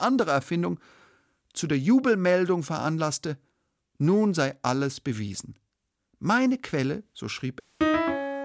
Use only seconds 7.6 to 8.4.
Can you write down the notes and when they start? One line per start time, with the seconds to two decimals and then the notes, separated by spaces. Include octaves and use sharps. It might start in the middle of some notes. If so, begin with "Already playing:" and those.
7.81 D#4
7.94 E4
8.07 C#4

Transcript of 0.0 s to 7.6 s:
andere Erfindung zu der Jubelmeldung veranlasste, nun sei alles bewiesen. Meine Quelle, so schrieb